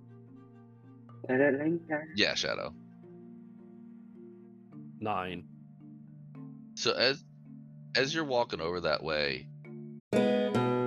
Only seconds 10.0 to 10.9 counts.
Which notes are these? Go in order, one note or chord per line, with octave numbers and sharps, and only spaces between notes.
G#3 B3
B2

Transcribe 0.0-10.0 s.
Let it linger. Yeah, Shadow. Nine. So as as you're walking over that way,